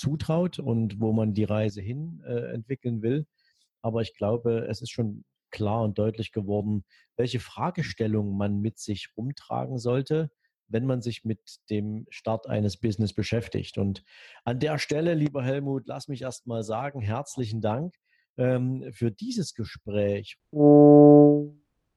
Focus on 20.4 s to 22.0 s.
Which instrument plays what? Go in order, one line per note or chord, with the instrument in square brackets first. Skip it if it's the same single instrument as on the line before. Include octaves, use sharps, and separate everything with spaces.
[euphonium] D3